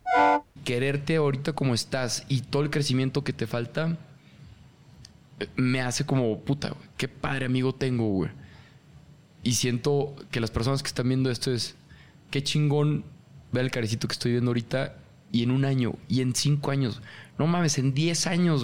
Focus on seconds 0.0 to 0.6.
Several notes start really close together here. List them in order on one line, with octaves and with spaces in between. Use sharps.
F#5 F5 B4 D4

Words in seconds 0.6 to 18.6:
quererte ahorita como estás y todo el crecimiento que te falta, me hace como, puta, güey. Qué padre amigo tengo, güey. Y siento que las personas que están viendo esto es, qué chingón ver el carecito que estoy viendo ahorita y en un año y en cinco años. No mames, en diez años,